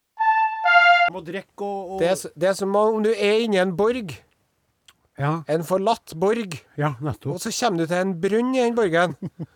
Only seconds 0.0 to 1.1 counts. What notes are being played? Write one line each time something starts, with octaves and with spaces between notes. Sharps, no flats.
A5
F5